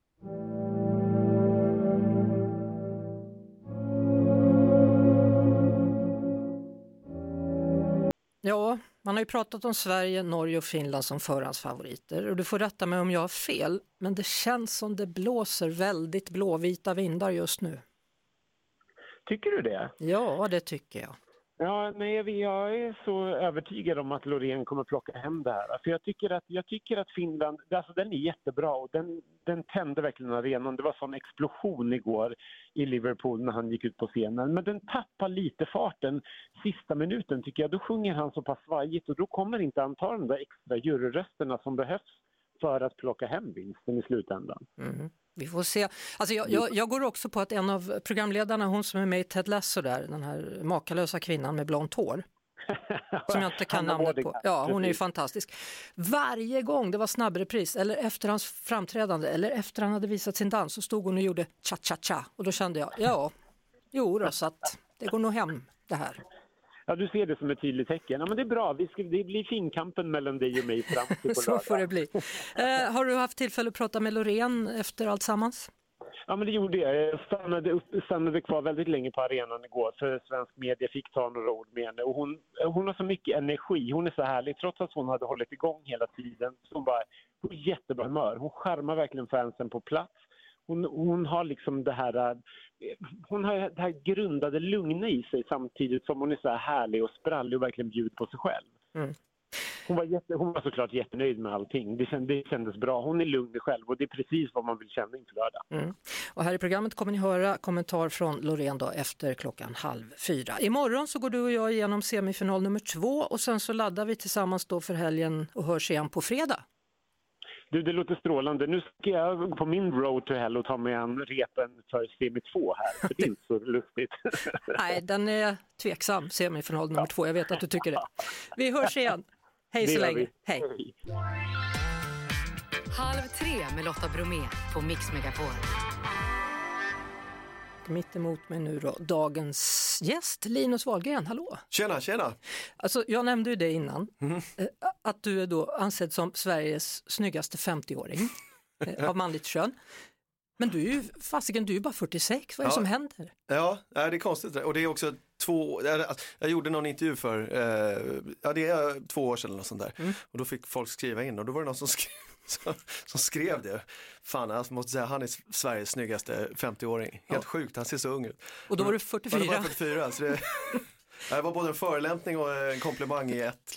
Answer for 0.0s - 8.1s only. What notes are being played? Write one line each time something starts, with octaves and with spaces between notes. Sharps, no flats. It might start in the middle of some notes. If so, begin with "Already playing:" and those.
A2 E3 G3
A2 F3 C#4
E2 E3 G3 C#4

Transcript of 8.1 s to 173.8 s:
Ja, man har ju pratat om Sverige, Norge och Finland som förhandsfavoriter och du får rätta mig om jag har fel, men det känns som det blåser väldigt blåvita vindar just nu. Tycker du det? Ja, det tycker jag. Ja, nej, jag är så övertygad om att Loreen kommer plocka hem det här. För jag tycker att, jag tycker att Finland, alltså den är jättebra och den, den tände verkligen arenan. Det var sån explosion igår i Liverpool när han gick ut på scenen. Men den tappar lite farten sista minuten tycker jag. Då sjunger han så pass svajigt och då kommer inte han ta de där extra juryrösterna som behövs för att plocka hem vinsten i slutändan. Mm. Vi får se. Alltså jag, jag, jag, går också på att en av programledarna, hon som är med i Ted Lasso där, den här makalösa kvinnan med blont hår. som jag inte kan namnet på. Ja, hon är ju fantastisk. Varje gång det var snabbrepris eller efter hans framträdande eller efter han hade visat sin dans så stod hon och gjorde cha-cha-cha och då kände jag, ja, jo då, så att det går nog hem det här. Ja, du ser det som ett tydligt tecken. Ja, men det är bra. Vi ska, det blir finkampen mellan dig och mig fram till på Så får det bli. Eh, har du haft tillfälle att prata med Loreen efter allt sammans? Ja, men det gjorde jag. Jag stannade, upp, stannade kvar väldigt länge på arenan igår för svensk media fick ta några ord med henne. Och hon, hon har så mycket energi. Hon är så härlig. Trots att hon hade hållit igång hela tiden så hon bara på jättebra humör. Hon skärmar verkligen fansen på plats. Hon, hon, har liksom det här, hon har det här grundade lugna i sig samtidigt som hon är så här härlig och sprallig och verkligen bjuder på sig själv. Mm. Hon, var jätte, hon var såklart jättenöjd med allting. Det kändes, det kändes bra. Hon är lugn själv och det är precis vad man vill känna inför lördag. Mm. Och här i programmet kommer ni höra kommentar från Loreen då efter klockan halv fyra. Imorgon så går du och jag igenom semifinal nummer två och sen så laddar vi tillsammans då för helgen och hörs igen på fredag. Du, det låter strålande. Nu ska jag på min road to hell och ta mig an repen för semi 2 här. För det är inte så lustigt. Nej, den är tveksam, semifinal nummer två. Jag vet att du tycker det. Vi hörs igen. Hej så länge. Hej. Halv tre med Lotta Bromé på Mix Megapol. Mitt emot mig nu då, dagens gäst Linus Wahlgren, hallå! Tjena, tjena! Alltså, jag nämnde ju det innan, mm. att du är då ansedd som Sveriges snyggaste 50-åring eh, av manligt kön. Men du är ju, fasiken, du är bara 46, vad är det som händer? Ja, det är konstigt och det är också två, jag gjorde någon intervju för, eh, ja det är två år sedan eller något sånt där. Mm. Och då fick folk skriva in och då var det någon som skrev, som, som skrev det. Fan, jag måste säga han är Sveriges snyggaste 50-åring. Helt ja. sjukt, han ser så ung ut. Och då var du 44? Ja, då var 44 så det, det var både en förolämpning och en komplimang i ett.